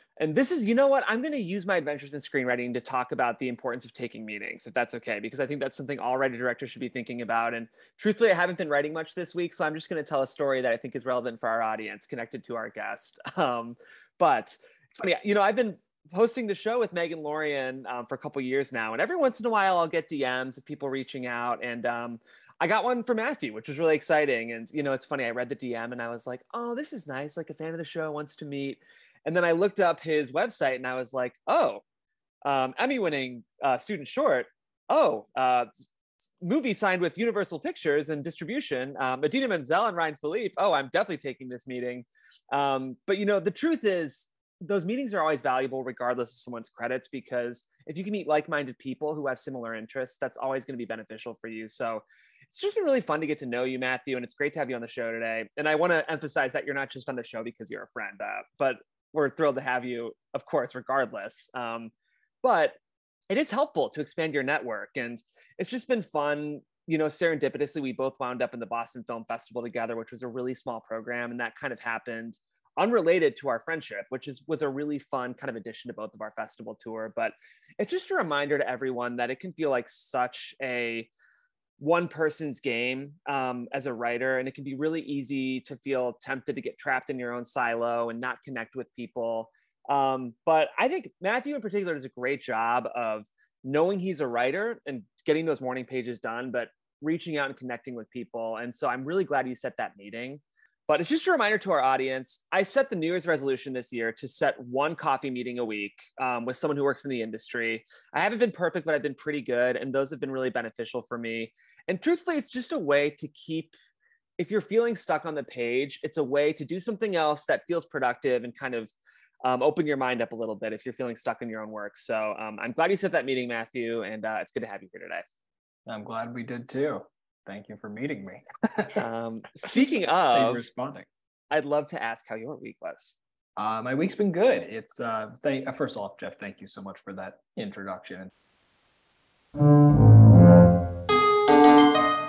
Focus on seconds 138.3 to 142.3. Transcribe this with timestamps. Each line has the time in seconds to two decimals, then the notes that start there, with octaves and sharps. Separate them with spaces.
139.56 D3
139.95 A1 A2
140.31 F2
141.09 G#4
141.48 D3
141.64 D3
141.78 C6
141.95 D#5